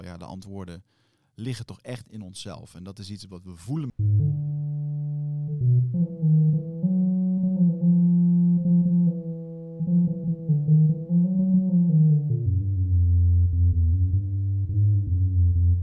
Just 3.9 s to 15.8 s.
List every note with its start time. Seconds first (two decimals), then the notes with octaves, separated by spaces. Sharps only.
3.99 G#2
4.20 D3
5.61 B2
5.94 F3
6.01 E3
6.22 D#3
6.53 E3
6.83 F#3
7.43 F#3
7.56 F3
7.69 E3
7.81 F3
8.65 F3
8.85 F3
9.07 E3
9.87 F3
10.07 E3
10.27 E3
10.49 D3
10.68 D#3
10.89 E3
11.09 F3
11.24 F#3
11.39 F#3
11.54 F#3
11.69 F3
11.89 D#3
12.10 D3
12.30 A#2
12.46 F#2
12.60 G2
12.76 F#2
12.91 F2
13.53 F2
13.73 E2
13.92 F#2
14.13 G2
14.69 G2
14.74 G#2
14.94 G2
15.07 F2
15.15 F#2
15.35 F2
15.55 F2